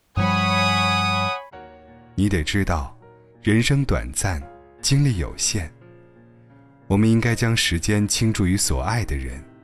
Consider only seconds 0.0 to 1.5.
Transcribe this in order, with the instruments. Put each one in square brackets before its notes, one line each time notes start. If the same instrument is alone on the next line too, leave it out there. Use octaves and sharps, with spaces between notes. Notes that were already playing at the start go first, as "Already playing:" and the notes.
[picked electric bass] G2 F3 G3 [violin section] C#5 G#5 B5 [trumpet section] F#5 D#6